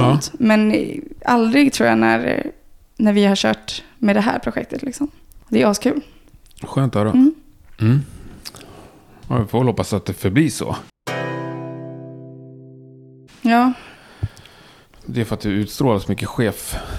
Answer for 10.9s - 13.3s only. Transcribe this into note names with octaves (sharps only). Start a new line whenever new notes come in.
C3 E3 D5 D#5 F#5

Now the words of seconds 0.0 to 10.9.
sånt. Men aldrig tror jag när, när vi har kört med det här projektet liksom. Det är askul. Skönt att höra. Mm. Mm. Ja, vi får väl hoppas att det förblir så.